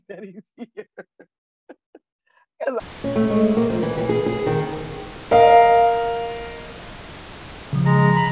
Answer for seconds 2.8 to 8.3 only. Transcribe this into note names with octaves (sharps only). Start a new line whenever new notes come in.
C#4
A3
G#3
A#3
F3
E3
E3
G#4
G#4
D#3
A#4 D#5 F5
C#3 F3
G#3 A#5
A#5 B5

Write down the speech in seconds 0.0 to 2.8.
that he's here. Because